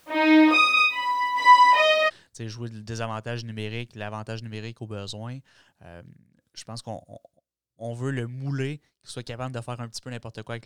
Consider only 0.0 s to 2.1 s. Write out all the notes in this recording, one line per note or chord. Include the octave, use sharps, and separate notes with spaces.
D#4
D#6
B5
B5
D#5